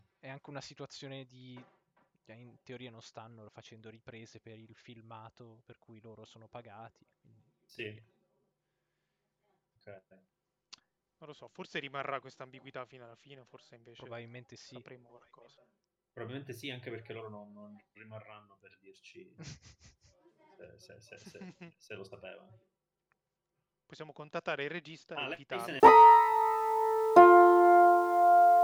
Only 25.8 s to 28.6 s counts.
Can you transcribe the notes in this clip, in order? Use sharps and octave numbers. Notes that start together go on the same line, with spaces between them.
A4 A#5 B5 D#6
F4